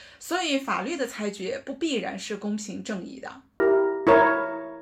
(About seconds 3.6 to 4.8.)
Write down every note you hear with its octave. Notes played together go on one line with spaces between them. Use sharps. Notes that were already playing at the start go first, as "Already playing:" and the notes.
Already playing: E4 G4 A#4
E4 A#4 C#5